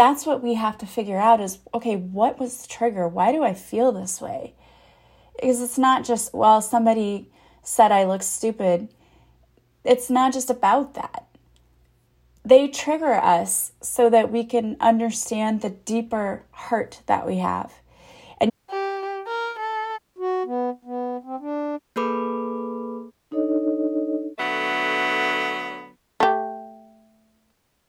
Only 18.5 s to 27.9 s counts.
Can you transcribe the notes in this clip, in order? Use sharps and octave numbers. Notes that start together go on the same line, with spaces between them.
G4
A#4
A4
F#4
B3
B3
C4
D4
A#3 G#4 A4 B4 B5 D6
D4 D#4 A4 C#5 D#5
D3 F#3 A3 B3
A3 G4